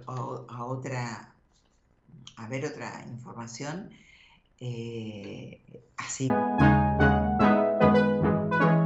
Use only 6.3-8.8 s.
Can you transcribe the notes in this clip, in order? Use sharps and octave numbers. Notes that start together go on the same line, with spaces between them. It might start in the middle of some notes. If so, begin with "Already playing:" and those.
Already playing: A2 G#3 B3 G#5
D#2 C#3 G#3 D#4 G#5
D#2 C#3 G#3 F#5
A2 G#3 B3 D#4 E5
F#2 D#3 G#3 B3 B4
B4
G#1 F#2 E3 G#3
B4
E3 G#3 C#4 C#5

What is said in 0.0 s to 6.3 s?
a, otra, a ver otra información, eh, así